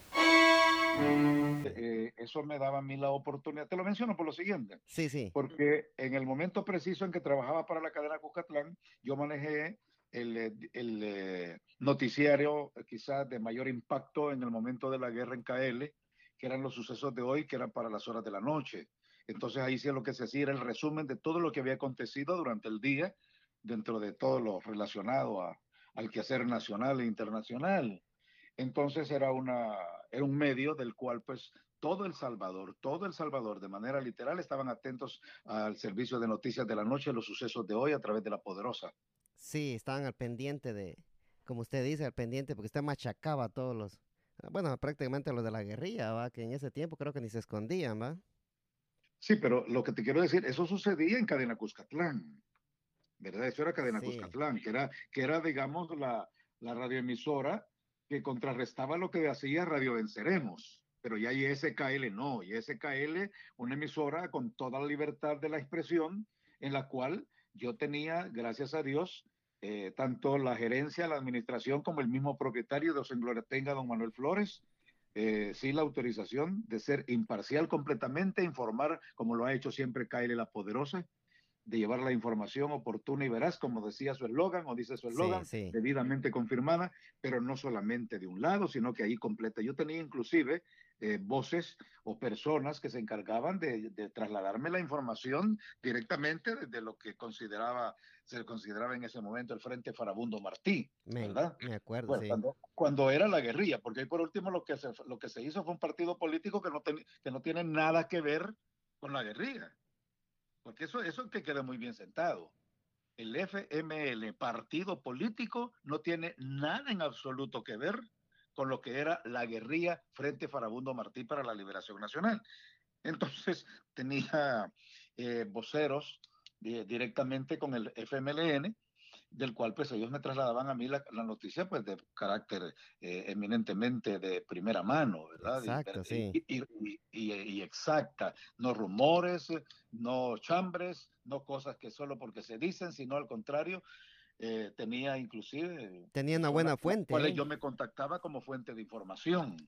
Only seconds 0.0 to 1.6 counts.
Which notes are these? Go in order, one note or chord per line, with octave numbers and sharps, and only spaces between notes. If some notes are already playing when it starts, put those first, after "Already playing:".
E4 C#6
D3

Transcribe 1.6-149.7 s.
eh, eso me daba a mí la oportunidad. Te lo menciono por lo siguiente. Sí, sí. Porque en el momento preciso en que trabajaba para la cadena Cuscatlán, yo manejé el, eh, el eh, noticiario quizás de mayor impacto en el momento de la guerra en KL, que eran los sucesos de hoy, que eran para las horas de la noche. Entonces ahí sí lo que se hacía era el resumen de todo lo que había acontecido durante el día, dentro de todo lo relacionado a, al quehacer nacional e internacional. Entonces era, una, era un medio del cual pues todo El Salvador, todo El Salvador de manera literal estaban atentos al servicio de noticias de la noche, los sucesos de hoy a través de la poderosa. Sí, estaban al pendiente de, como usted dice, al pendiente, porque usted machacaba a todos los, bueno, prácticamente los de la guerrilla, ¿va? Que en ese tiempo creo que ni se escondían, ¿va? Sí, pero lo que te quiero decir, eso sucedía en Cadena Cuscatlán, ¿verdad? Eso era Cadena Cuscatlán, que era, que era digamos, la, la radioemisora que contrarrestaba lo que hacía Radio Venceremos. Pero ya ISKL no, ISKL, una emisora con toda la libertad de la expresión, en la cual yo tenía, gracias a Dios, eh, tanto la gerencia, la administración, como el mismo propietario de Gloria Tenga, don Manuel Flores, eh, la autorización de ser imparcial completamente, informar como lo ha hecho siempre KL La Poderosa, de llevar la información oportuna y veraz, como decía su eslogan o dice su eslogan, debidamente confirmada, pero no solamente de un lado, sino que ahí completa. Yo tenía inclusive eh, voces o personas que se encargaban de, trasladarme la información directamente desde lo que consideraba, se consideraba en ese momento el Frente Farabundo Martí, ¿verdad? Me acuerdo, sí. cuando, era la guerrilla, porque ahí por último lo que se, lo que se hizo fue un partido político que no, que no tiene nada que ver con la guerrilla porque eso, eso que queda muy bien sentado. El FML, partido político, no tiene nada en absoluto que ver con lo que era la guerrilla Frente Farabundo Martí para la Liberación Nacional. Entonces tenía eh, voceros eh, directamente con el FMLN del cual pues ellos me trasladaban a mí la, noticia pues de carácter eh, eminentemente de primera mano, ¿verdad? Exacto, y, sí. Y, exacta, no rumores, no chambres, no cosas que solo porque se dicen, sino al contrario, eh, tenía inclusive... Tenía una buena fuente. Cuales ¿eh? yo me contactaba como fuente de información.